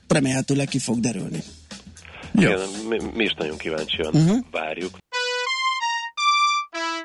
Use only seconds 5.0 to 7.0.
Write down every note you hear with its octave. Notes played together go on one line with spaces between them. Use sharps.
B4
C6
A#5
D6
E4